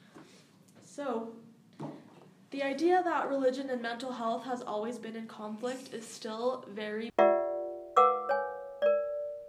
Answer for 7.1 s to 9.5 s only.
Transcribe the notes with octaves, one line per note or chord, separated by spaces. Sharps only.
F4 G4 A#4 D5 E5 F#5
A#4 B4 F5 F#5 D6 E6
C#5 G#5
A#4 D5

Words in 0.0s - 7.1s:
So, the idea that religion and mental health has always been in conflict is still very